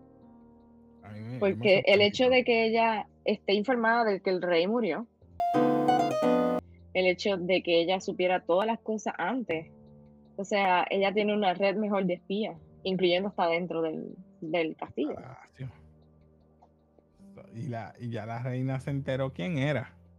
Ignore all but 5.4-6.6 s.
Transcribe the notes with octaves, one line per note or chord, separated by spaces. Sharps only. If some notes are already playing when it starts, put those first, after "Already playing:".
Already playing: F5
D2 D3 F3 B3 D#4
F#5
F5
D#5
F2 F3 B3 D4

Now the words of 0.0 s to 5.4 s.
Me- Porque el hecho de que ella esté informada de que el rey murió,